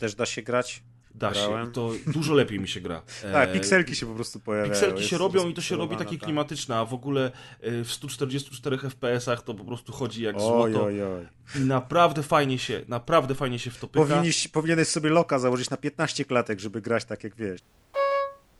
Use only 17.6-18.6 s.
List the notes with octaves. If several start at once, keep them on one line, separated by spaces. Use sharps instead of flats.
C#5